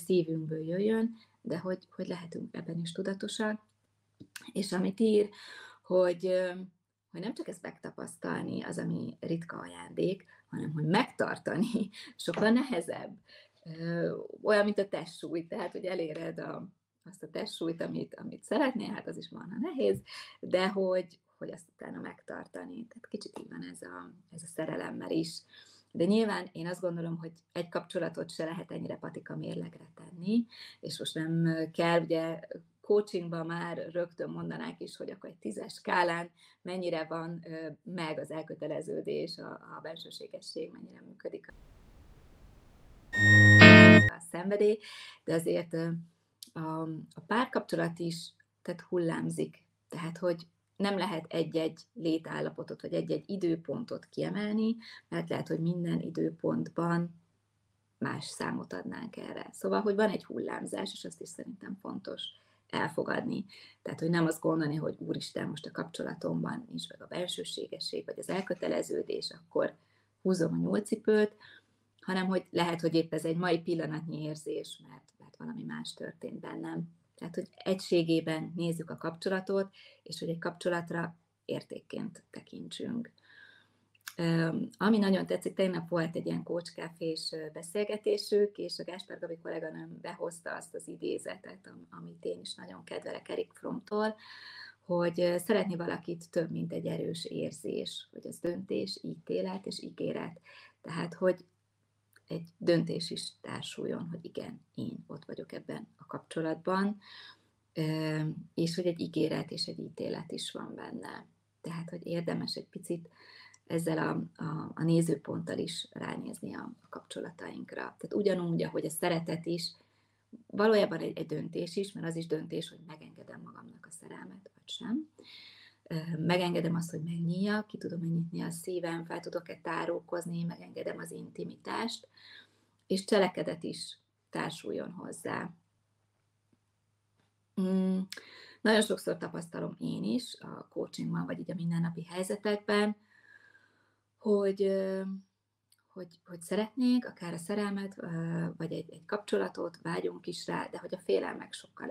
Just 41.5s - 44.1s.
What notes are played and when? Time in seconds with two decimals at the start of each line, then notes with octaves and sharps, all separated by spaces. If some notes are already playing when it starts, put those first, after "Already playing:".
43.17 G#2 A#6
43.61 F3 A3 D#4